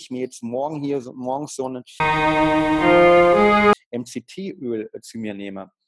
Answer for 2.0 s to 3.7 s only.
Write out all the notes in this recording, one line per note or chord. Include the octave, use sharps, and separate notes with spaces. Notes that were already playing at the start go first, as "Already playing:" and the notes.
Already playing: D#3 D#4
F3 F4
G#3 G#4